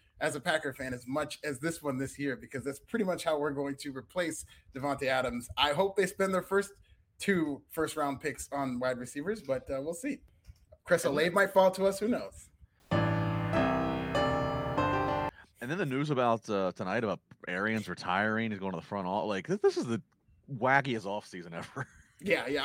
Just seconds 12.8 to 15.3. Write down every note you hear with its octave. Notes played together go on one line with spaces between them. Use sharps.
A1 G2 E3 D5
C2 C3 E3 E5
E1 D2 C3 D5
G1 G2 D3 C5
G4
D4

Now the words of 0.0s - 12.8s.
as a Packer fan as much as this one this year because that's pretty much how we're going to replace Davante Adams. I hope they spend their first two first round picks on wide receivers, but uh, we'll see. Chris Olave might fall to us. Who knows?